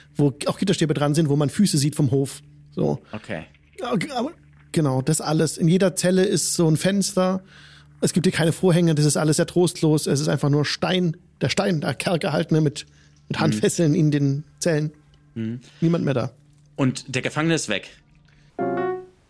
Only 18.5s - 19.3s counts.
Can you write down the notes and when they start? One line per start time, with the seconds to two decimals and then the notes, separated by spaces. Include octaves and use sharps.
18.59 C3 F#3 C#4 F4
18.77 F#4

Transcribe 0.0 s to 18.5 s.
wo auch Gitterstäbe dran sind, wo man Füße sieht vom Hof. So. okay. Aber Genau, das alles. In jeder Zelle ist so ein Fenster. Es gibt hier keine Vorhänge, das ist alles sehr trostlos. Es ist einfach nur Stein, der Stein, der Kerl gehalten mit, mit Handfesseln in den Zellen. Niemand mehr da. Und der Gefangene ist weg.